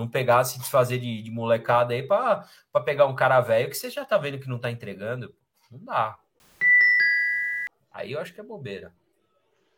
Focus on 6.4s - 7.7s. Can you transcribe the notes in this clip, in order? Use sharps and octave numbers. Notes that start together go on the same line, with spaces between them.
B6
A#6
G#6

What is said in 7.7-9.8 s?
Aí eu acho que é bobeira.